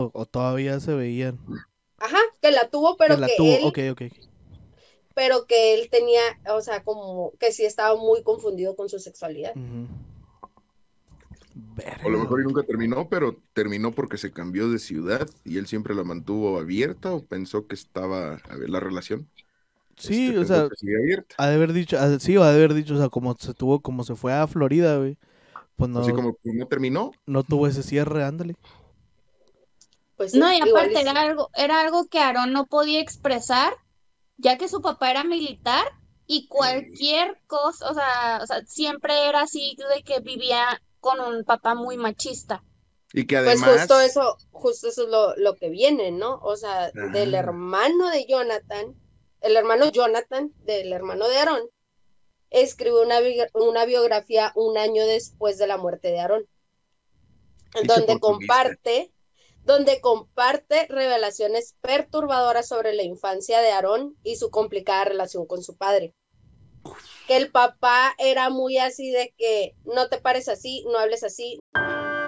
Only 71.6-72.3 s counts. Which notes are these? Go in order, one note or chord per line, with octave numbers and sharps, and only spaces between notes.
D4 G6